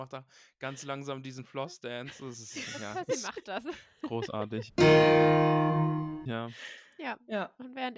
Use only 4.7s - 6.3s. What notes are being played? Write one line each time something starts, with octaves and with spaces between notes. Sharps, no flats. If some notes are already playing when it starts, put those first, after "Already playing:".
D#3 F4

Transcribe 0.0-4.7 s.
macht da ganz langsam diesen Floss-Dance. Das ist ja, Percy macht das. großartig,